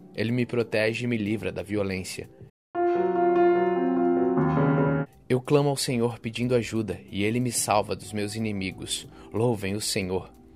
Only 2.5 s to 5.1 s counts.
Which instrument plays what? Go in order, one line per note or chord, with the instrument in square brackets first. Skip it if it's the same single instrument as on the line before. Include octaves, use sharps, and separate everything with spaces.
[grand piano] F4
F#3
F4
F4
F#3
C4
F4
F#3
D#2
C#3
C#3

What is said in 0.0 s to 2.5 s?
Ele me protege e me livra da violência.